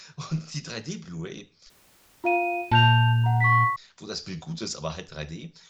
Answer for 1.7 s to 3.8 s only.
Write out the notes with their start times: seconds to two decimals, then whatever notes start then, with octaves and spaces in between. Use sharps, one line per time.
2.24 F4 F5 D#7
2.71 A#2 A5 G6 F7
3.24 F#5 A#5
3.40 C#6 B6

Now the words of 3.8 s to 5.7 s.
wo das Bild gut ist, aber halt 3D.